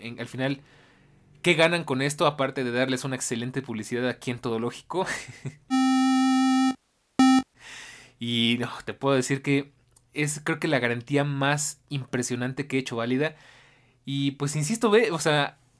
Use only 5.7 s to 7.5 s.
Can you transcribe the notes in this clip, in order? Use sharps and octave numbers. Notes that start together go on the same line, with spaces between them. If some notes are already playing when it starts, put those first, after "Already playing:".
Already playing: C4
C4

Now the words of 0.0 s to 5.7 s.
al final qué ganan con esto aparte de darles una excelente publicidad aquí en Todo Lógico.